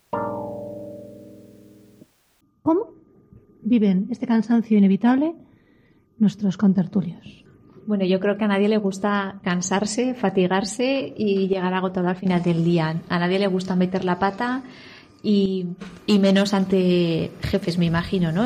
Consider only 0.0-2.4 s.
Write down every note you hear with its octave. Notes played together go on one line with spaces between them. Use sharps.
B1 G#2 D4 A#4 A#5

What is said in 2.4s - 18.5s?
cómo viven este cansancio inevitable nuestros contertulios. Bueno, yo creo que a nadie le gusta cansarse, fatigarse y llegar agotado al final del día. A nadie le gusta meter la pata y, menos ante jefes, me imagino, ¿no?